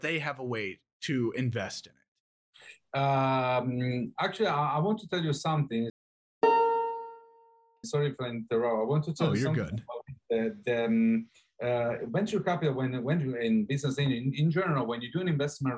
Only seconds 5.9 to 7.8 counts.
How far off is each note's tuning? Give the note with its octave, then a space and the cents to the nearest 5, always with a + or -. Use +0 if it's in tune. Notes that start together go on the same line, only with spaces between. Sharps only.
A#4 -25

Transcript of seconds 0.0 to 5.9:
they have a way to invest in it. Um, actually, I, I, want to tell you something.